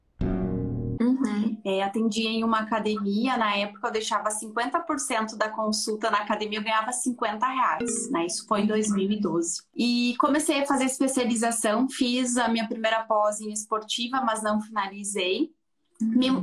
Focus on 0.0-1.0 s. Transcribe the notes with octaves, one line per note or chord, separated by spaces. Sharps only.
D#1 B1 F#2 A#2